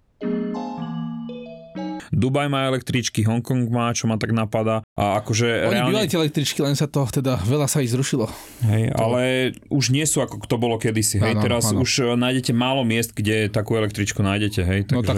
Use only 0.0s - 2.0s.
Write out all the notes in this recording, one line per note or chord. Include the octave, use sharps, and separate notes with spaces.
F#3 A3 B3 D4 G#4 D#5
C5 F5 F#5 G#5 A5 C6
E3 A#3 F#7
B4
E5
F#3 D#4 C#5 G#5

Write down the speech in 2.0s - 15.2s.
Dubaj má električky, Hongkong má, čo ma tak napadá. A akože Oni reálne... bývali tie električky, len sa to teda veľa sa ich zrušilo. Hej, ale už nie sú ako to bolo kedysi. Hej, Áno, teraz áno. už e, nájdete málo miest, kde takú električku nájdete. Hej, No takže...